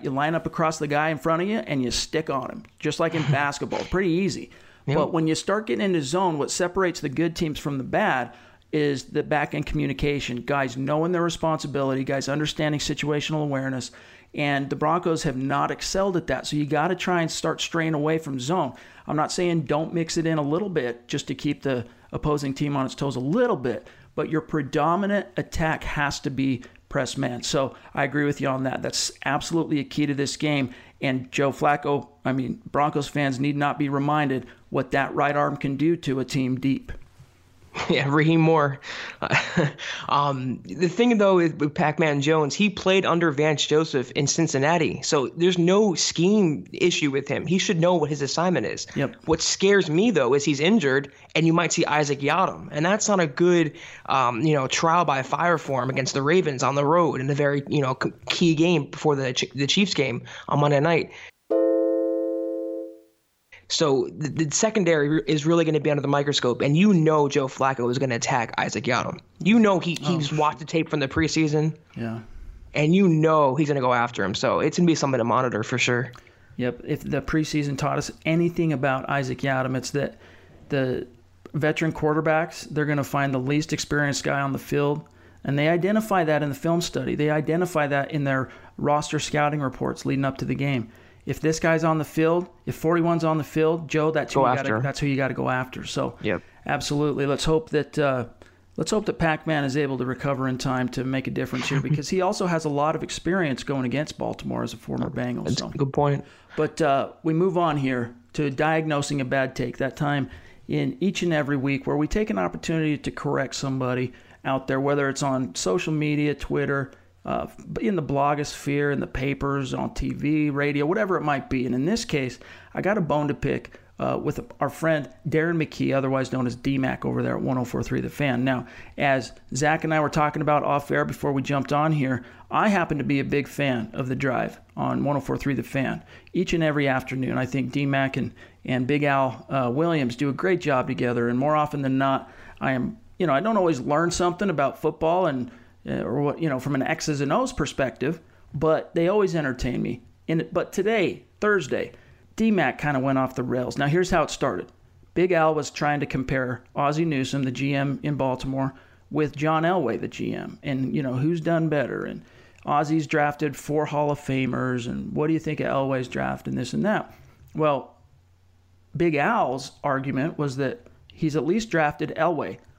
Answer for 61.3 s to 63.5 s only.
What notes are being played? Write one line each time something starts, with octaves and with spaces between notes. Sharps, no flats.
E4 A4 A#4 C5 E5